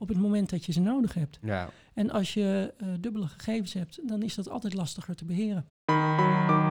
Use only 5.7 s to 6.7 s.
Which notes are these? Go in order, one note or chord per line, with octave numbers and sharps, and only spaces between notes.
D#3 B5
F#3 B5
D#3 D6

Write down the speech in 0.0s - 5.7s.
op het moment dat je ze nodig hebt. Ja. En als je dubbele gegevens hebt, dan is dat altijd lastiger te beheren.